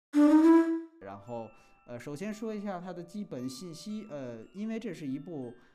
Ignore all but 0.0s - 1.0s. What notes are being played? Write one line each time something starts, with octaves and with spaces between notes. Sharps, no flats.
D4
D#4
E4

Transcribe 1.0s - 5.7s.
然后呃，首先说一下它的基本信息，呃，因为这是一部。